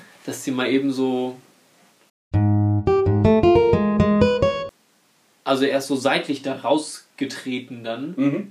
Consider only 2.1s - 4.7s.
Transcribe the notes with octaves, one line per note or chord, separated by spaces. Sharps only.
G#2
G4
G#2
A3
F4
A#4
G#3
G#3
B4
C#5